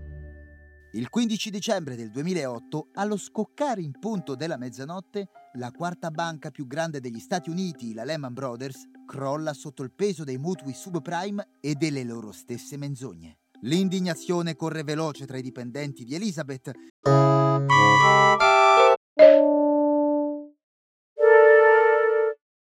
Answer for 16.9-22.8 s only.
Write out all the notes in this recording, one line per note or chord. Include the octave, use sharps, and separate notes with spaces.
C#3 E4 G#4
G#2 B5 C#6 D6
G#3 G4 A4 D6
G4 E5 F5 A5 D6 F6
A#4 C5
D4 C#5 D#5
A4 A#4 D5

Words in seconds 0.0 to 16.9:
Il 15 dicembre del 2008, allo scoccare in punto della mezzanotte, la quarta banca più grande degli Stati Uniti, la Lehman Brothers, crolla sotto il peso dei mutui subprime e delle loro stesse menzogne. L'indignazione corre veloce tra i dipendenti di Elizabeth,